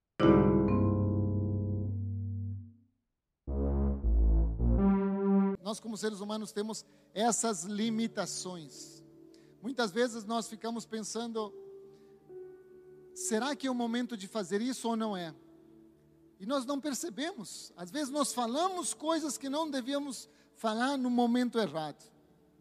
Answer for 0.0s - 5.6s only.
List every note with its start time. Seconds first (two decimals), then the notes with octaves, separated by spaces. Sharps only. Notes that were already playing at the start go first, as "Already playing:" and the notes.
0.20 C2 G#2 D3 E4 F#4 D5 D6
0.68 G2 A#3 C4
3.47 C#2
4.03 A1
4.59 A#1
4.78 G3
5.12 G3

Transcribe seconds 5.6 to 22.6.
Nós, como seres humanos, temos essas limitações. Muitas vezes nós ficamos pensando, será que é o momento de fazer isso ou não é? E nós não percebemos. Às vezes nós falamos coisas que não devíamos falar no momento errado.